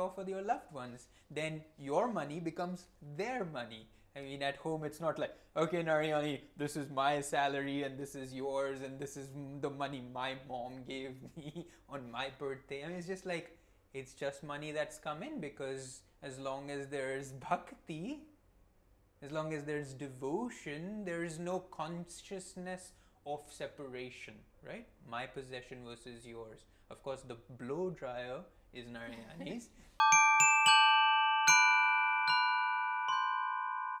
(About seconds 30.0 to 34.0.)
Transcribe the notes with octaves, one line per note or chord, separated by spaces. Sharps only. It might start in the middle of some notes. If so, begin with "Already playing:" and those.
Already playing: A5 D6 G6
D7
E7
A5 D6 G6 F#7
B5 F#6 D7
B5 F#6
C6 G6